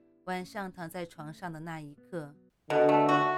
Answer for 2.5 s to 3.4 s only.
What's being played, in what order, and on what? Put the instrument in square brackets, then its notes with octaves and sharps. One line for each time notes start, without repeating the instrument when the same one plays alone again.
[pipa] B2 [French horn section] D3
[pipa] A3
F#4